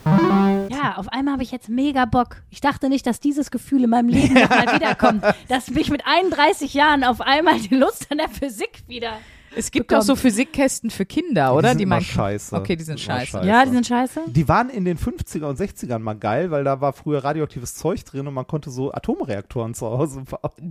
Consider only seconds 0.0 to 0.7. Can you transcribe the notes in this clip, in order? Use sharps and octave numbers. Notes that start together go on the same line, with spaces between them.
D#3
G3
E4
F#4
G3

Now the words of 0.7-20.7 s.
Ja, auf einmal habe ich jetzt mega Bock. Ich dachte nicht, dass dieses Gefühl in meinem Leben nochmal wiederkommt. Dass mich mit 31 Jahren auf einmal die Lust an der Physik wieder. Es gibt bekommt. auch so Physikkästen für Kinder, oder? Die sind man immer scheiße. Okay, die sind Immer scheiße. Ja, die sind scheiße. Die waren in den 50er und 60ern mal geil, weil da war früher radioaktives Zeug drin und man konnte so Atomreaktoren zu Hause bauen.